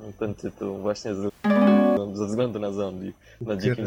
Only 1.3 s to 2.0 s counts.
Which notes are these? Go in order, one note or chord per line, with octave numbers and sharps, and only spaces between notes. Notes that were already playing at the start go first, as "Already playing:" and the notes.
G#3
D5
B3
C#4
F#4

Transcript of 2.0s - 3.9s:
ze względu na zombie na Dzikim gra...